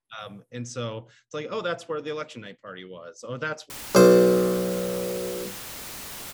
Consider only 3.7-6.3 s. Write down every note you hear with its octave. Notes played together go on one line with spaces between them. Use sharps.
B1 C5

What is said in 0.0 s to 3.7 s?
um, and so it's like oh that's where the election night party was, oh that's